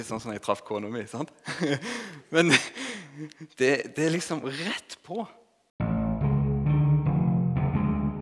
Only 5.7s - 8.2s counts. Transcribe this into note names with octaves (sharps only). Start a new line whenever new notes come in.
A1
C#2 G#3
D3 D#3
F1
F#1 E2
D2 G#3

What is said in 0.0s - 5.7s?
litt sånn som jeg traff kona mi. sant? Men det, det er liksom rett på